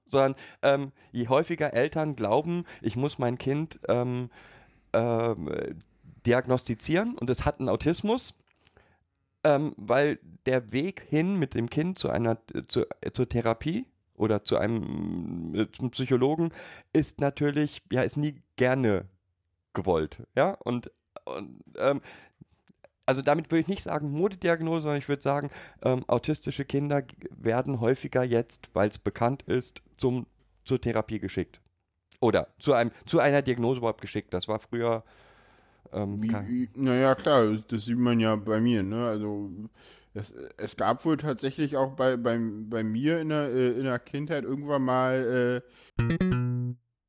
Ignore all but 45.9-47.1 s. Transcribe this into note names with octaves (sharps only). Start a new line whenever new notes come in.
A#2
E3
F#3
B2